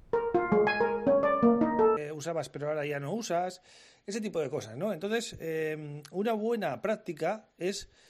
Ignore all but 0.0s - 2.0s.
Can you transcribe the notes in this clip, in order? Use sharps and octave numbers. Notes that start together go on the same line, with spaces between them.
A#4
F4
G#3
G#5
A#4
C#4
D5
A#3
D#4
A4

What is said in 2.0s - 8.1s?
usabas pero ahora ya no usas, ese tipo de cosas. ¿no? Entonces, una buena práctica es